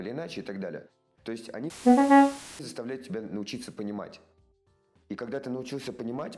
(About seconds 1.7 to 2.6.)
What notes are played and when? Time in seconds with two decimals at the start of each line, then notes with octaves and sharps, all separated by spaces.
1.86 B3
1.97 C#4
2.08 C#4